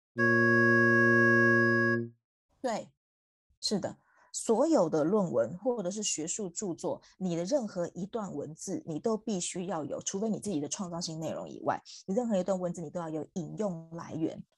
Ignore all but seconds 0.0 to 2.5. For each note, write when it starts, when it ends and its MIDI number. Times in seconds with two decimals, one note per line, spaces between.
0.18 2.02 46
0.18 1.94 73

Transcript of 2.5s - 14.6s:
对，是的。所有的论文或者是学术著作，你的任何一段文字，你都必须要有，除非你自己的创造性内容以外，你任何一段文字你都要有引用来源。